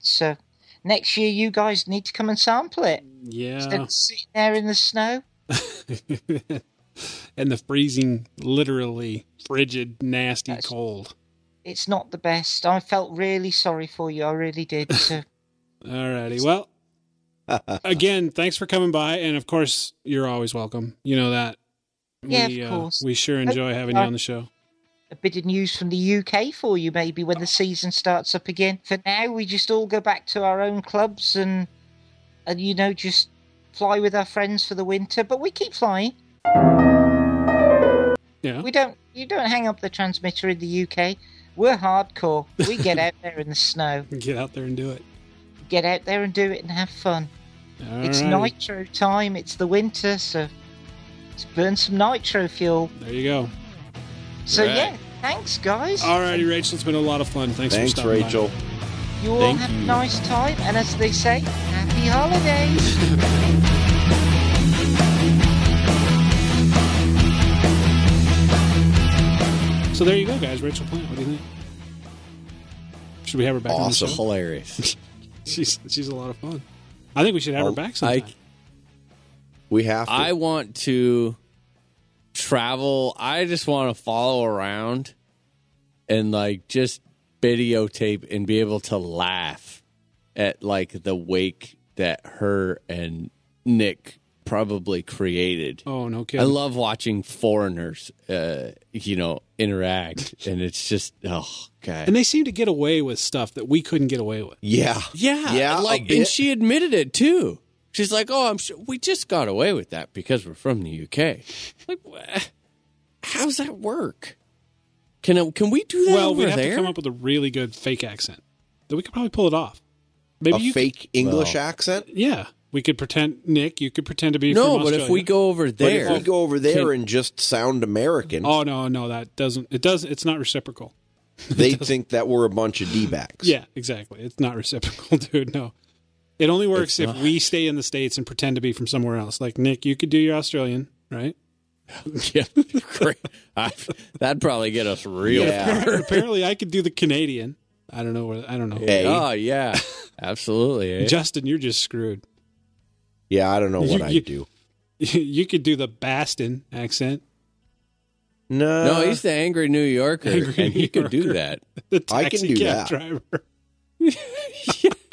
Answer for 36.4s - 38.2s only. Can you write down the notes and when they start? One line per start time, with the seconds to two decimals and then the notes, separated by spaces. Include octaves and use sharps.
36.45 F5
36.55 E2 C3 E3 E5
36.79 D#5
37.48 D#5
37.59 D5
37.70 C5
37.82 B4